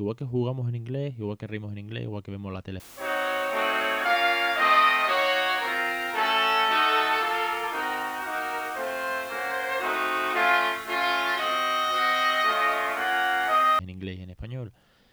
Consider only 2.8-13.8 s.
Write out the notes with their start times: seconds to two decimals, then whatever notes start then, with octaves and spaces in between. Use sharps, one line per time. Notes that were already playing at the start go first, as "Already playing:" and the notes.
2.98 C4 D#4 F#4 C#5
3.50 A3 C4 D#4 F#4
4.03 A#3 C#4 F4 F5
4.56 A3 C4 F4 D#5
5.08 A#3 D#4 F#4 C#5
5.61 C4 F4 A#4
6.13 A3 C#4 F#4 A4
6.66 A3 D#4 F#4
7.18 A#3 F4
7.71 C4 D#4 F#4 A#4
8.22 A#3 D#4 F#4
8.75 A3 C4 F4 C5
9.28 A#3 C#4 F#4
9.80 A3 C4 D#4 F#4
10.33 A3 C#4 F4
10.85 A3 C#4 F4
11.37 C4 F#4 D#5
11.90 C4 F#4
12.42 A3 C#4 F4
12.95 A#3 C#4 F4 F#5
13.47 C4 D#5